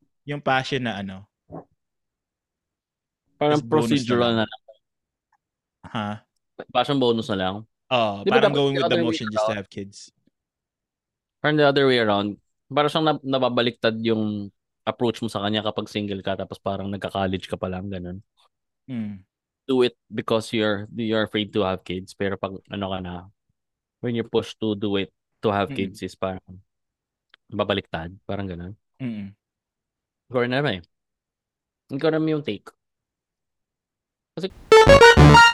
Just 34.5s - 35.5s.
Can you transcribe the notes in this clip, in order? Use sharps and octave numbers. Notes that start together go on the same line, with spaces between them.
A4
G1 C#5
A#4 A#5 F#6
D2 D3
A#5 F6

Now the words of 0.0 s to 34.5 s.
yung passion na ano, Parang procedural na lang. ha? Parang bonus na lang. Oh, Di parang dapat going with the motion just to have kids. Parang the other way around. Parang siyang nab- nababaliktad yung approach mo sa kanya kapag single ka tapos parang nagka-college ka pa lang ganun. Mm. Do it because you're you're afraid to have kids pero pag ano ka na when you're pushed to do it to have Mm. kids is parang babaliktad, parang ganun. Mm. Ikaw rin naman eh. Ikaw naman yung take. Kasi